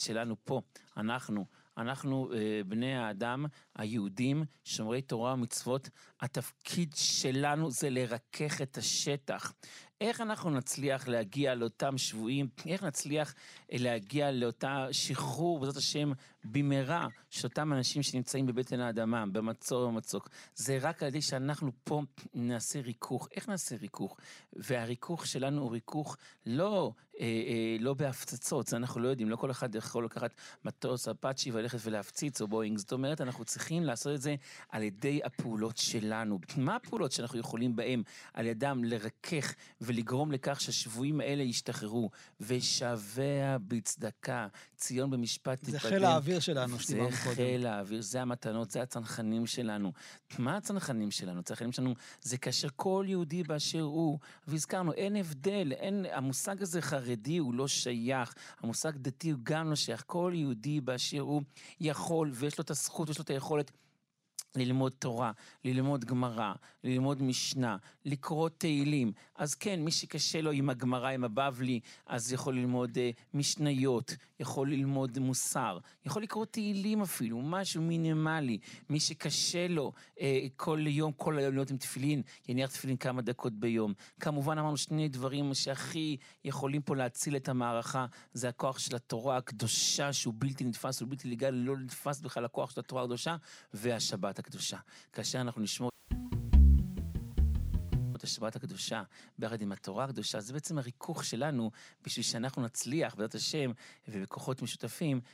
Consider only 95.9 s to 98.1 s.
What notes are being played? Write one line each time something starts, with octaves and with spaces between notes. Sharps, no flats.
B3
A#1
C#2
F#3
E2
A#2
D2
E1
F2
B2